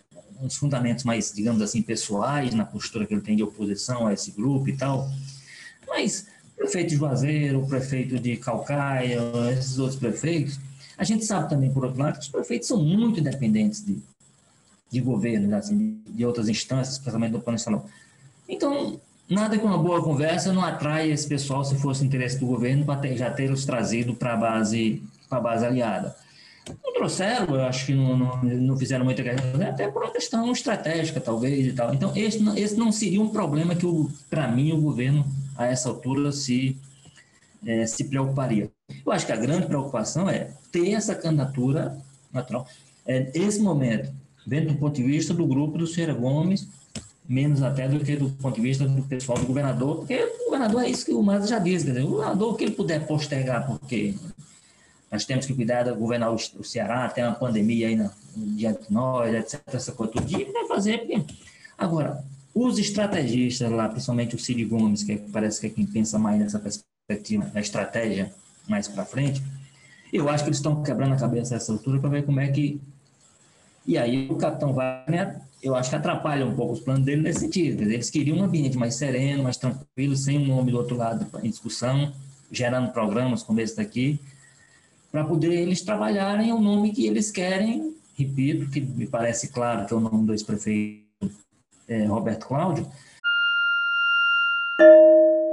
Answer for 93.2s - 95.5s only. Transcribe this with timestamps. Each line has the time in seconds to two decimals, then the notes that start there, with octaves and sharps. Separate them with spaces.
93.25 F6
94.79 E4 D#5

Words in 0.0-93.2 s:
uns fundamentos mais, digamos assim, pessoais na postura que ele tem de oposição a esse grupo e tal. Mas o prefeito de Juazeiro, o prefeito de Calcaia, esses outros prefeitos, a gente sabe também, por outro lado, que os prefeitos são muito independentes de, de governo, assim, de outras instâncias, especialmente do plano estadual. Então, Nada que uma boa conversa não atrai esse pessoal, se fosse interesse do governo, para já ter os trazido para a base, base aliada. Não trouxeram, eu acho que não, não, não fizeram muita questão, né? até por uma questão estratégica, talvez, e tal. Então, esse, esse não seria um problema que, para mim, o governo, a essa altura, se, é, se preocuparia. Eu acho que a grande preocupação é ter essa candidatura natural. É, esse momento, dentro do ponto de vista do grupo do Cera Gomes, menos até do que do ponto de vista do pessoal do governador, porque o governador é isso que o Maza já disse, o governador, o que ele puder postergar, porque nós temos que cuidar de governar o, Ceará, tem uma pandemia aí na, diante de nós, etc., essa coisa dia, ele vai fazer, porque... Agora, os estrategistas lá, principalmente o Ciro Gomes, que parece que é quem pensa mais nessa perspectiva, na estratégia mais para frente, eu acho que eles estão quebrando a cabeça nessa altura para ver como é que... E aí o capitão Wagner eu acho que atrapalha um pouco os planos dele nesse sentido. Eles queriam um ambiente mais sereno, mais tranquilo, sem um nome do outro lado em discussão, gerando programas como esse daqui, para poder eles trabalharem o nome que eles querem, repito, que me parece claro que é o nome do ex-prefeito é, Roberto Cláudio,